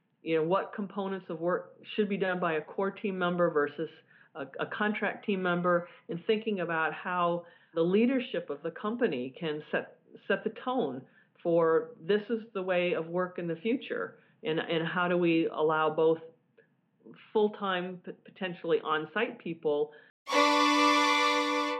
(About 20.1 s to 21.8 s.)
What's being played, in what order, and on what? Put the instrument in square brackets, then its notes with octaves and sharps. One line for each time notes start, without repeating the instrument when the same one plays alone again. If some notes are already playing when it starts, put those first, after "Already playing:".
[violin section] D4 B4 C#6 D6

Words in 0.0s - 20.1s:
You know, what components of work should be done by a core team member versus a, a contract team member, and thinking about how the leadership of the company can set set the tone for this is the way of work in the future, and and how do we allow both full-time potentially on-site people